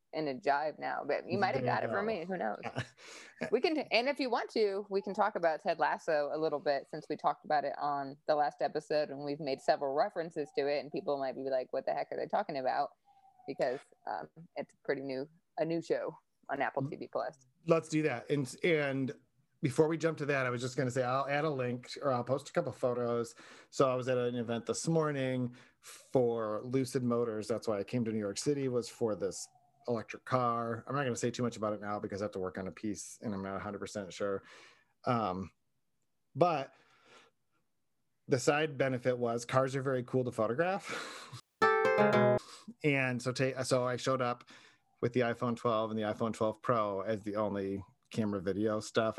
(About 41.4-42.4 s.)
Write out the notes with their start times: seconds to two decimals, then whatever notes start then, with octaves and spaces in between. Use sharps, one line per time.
41.62 G4 A4
41.85 C5
41.98 C#3 G#3
42.13 B2 G#3